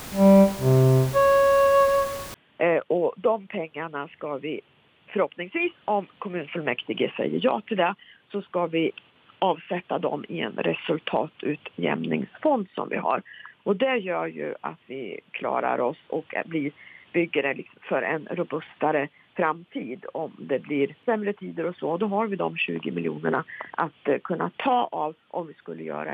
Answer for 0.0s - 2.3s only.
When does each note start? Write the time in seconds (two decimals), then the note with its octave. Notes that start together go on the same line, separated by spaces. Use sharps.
0.15 G3
0.60 C3
1.14 C#5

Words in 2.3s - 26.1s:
Eh, och de pengarna ska vi förhoppningsvis, om kommunfullmäktige säger ja till det, så ska vi avsätta dem i en resultatutjämningsfond som vi har. Och det gör ju att vi klarar oss och blir, bygger liksom för en robustare framtid om det blir sämre tider och så. Då har vi de 20 miljonerna att eh, kunna ta av om vi skulle göra